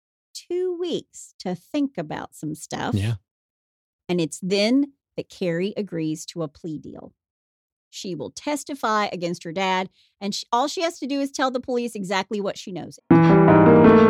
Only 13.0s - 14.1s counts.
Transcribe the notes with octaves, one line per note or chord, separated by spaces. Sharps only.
E3
G3
G#2
A#3
A3